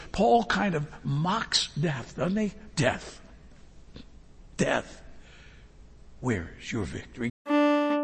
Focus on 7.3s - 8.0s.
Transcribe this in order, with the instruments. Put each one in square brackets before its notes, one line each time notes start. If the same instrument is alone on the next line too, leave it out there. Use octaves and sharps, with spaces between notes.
[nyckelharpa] D4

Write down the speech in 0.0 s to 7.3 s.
Paul kind of mocks death, doesn't he? Death. Death. where is your victory?